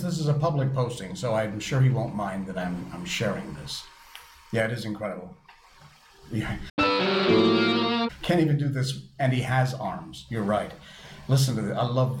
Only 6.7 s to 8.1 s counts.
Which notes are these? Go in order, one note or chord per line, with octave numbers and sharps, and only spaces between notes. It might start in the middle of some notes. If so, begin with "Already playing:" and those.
D4 B4 E6 E7
F#3 G3
A2 F3 F#3 A#3